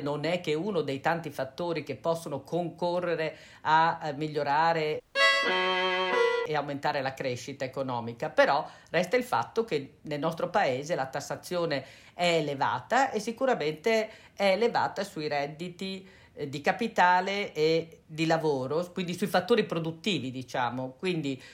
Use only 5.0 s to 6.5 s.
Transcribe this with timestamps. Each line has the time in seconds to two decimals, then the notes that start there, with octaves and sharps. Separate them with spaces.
5.16 C#5 E5
5.46 F#3
6.10 A#4 B4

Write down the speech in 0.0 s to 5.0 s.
non è che uno dei tanti fattori che possono concorrere a migliorare